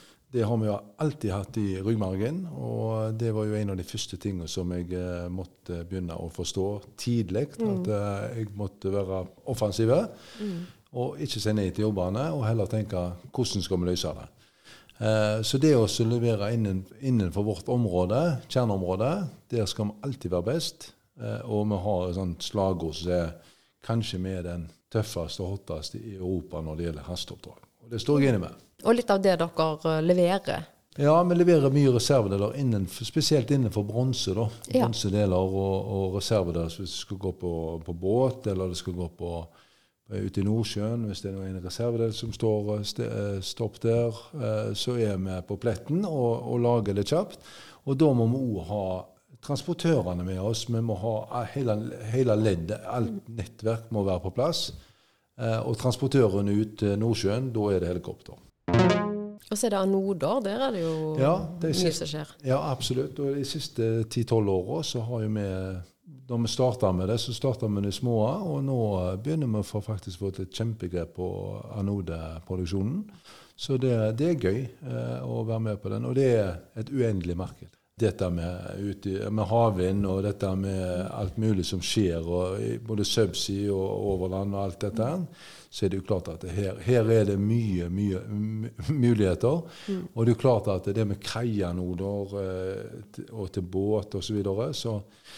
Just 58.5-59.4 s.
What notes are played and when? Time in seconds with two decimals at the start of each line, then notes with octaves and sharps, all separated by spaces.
58.68 F2
58.73 A#2
58.79 F#3
58.84 F3
58.90 G#3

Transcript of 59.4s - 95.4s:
Og så er det anoder, der er det jo Ja, det mye siste, som skjer. Ja, absolutt. Og de siste 10-12 åra så har jo vi Da vi starta med det, så starta vi det små, og nå begynner vi å få faktisk få et kjempegrep på anodeproduksjonen. Så det, det er gøy eh, å være med på den, og det er et uendelig marked. Dette med, ute, med havvind og dette med alt mulig som skjer, både subsea og overland og alt dette, så er det jo klart at her, her er det mye, mye muligheter. muligheter. Og det er jo klart at det med kaianoder eh, og til båt osv. Så, videre, så